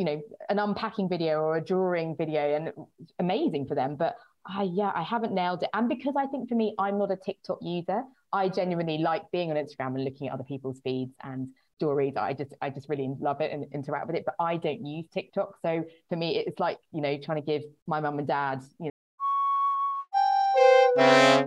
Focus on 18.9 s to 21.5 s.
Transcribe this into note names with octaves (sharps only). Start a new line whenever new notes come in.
C#6
G5 G#5
B4 C5
C#3 C4 E5